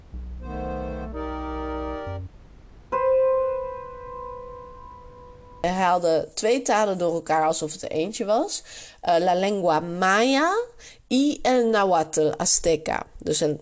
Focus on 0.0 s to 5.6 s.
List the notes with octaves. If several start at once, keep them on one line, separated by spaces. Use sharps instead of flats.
B1
D#3 A3 B3 C5
D#4 G4 A#4 D5
F#2
B4 C5